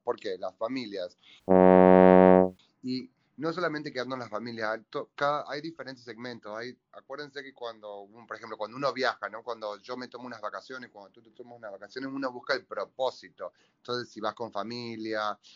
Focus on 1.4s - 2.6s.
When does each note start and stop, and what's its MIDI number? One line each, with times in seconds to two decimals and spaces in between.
1.50 2.42 42